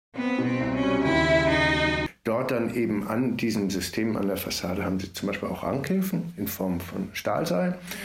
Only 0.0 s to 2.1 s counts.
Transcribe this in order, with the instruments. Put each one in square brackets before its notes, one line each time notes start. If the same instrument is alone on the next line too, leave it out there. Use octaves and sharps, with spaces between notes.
[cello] B3 [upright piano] C4
[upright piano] B2
[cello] C4
[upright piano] C2
[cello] C#4
[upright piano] G3
[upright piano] D#2 [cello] E4
[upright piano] C#3
[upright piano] D#2 [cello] D#4
[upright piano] F#3